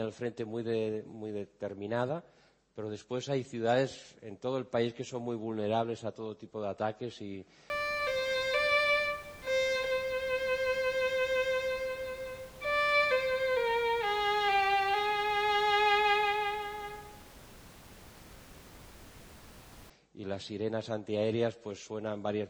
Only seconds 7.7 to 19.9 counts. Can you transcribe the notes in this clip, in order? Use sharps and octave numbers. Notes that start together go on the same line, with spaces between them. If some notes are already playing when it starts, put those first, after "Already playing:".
Already playing: D5
C5
D5
C5
C5
D5
C5
A#4
G#4
G4
G#4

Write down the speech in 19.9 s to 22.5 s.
y las sirenas antiaéreas pues suenan varias